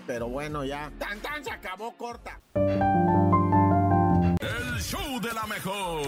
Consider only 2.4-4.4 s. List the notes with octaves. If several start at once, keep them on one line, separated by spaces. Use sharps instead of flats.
G2 D5
G2
G5
F3
A5
G2
G2 C6
G2 A5
G2 F5
F3 G5
F2